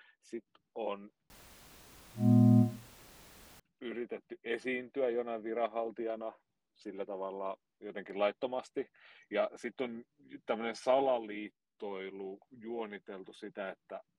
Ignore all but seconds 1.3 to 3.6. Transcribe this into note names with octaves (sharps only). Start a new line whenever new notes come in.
A#2 G#3 B3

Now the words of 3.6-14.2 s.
yritetty esiintyä jonain viranhaltijana sillä tavalla jotenkin laittomasti. Ja sitten on tämmöinen salaliittoilu juoniteltu sitä, että